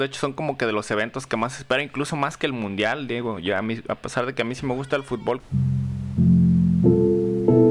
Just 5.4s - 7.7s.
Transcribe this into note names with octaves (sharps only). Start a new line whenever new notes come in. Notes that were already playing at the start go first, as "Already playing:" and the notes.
F2 C3 G3
F2 C3 F3 A3
B2 G3 C4 F4 A4
B2 B3 E4 A4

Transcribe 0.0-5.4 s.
hecho, son como que de los eventos que más se espera, incluso más que el Mundial. Digo, ya a, mí, a pesar de que a mí sí me gusta el fútbol,